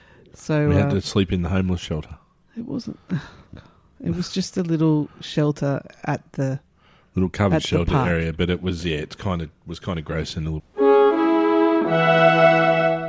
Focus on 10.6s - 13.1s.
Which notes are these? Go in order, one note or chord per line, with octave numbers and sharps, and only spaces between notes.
C#4 G#4
E4 G#4
E3 E5 F#5